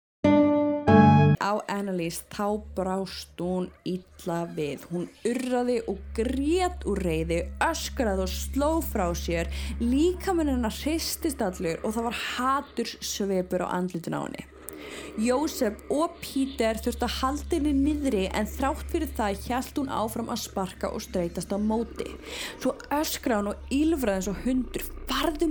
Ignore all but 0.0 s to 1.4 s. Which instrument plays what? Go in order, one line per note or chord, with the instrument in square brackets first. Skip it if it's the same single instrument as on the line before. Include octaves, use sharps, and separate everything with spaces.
[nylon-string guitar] D4
[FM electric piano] G2 D3 [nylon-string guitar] A3 [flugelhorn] G#5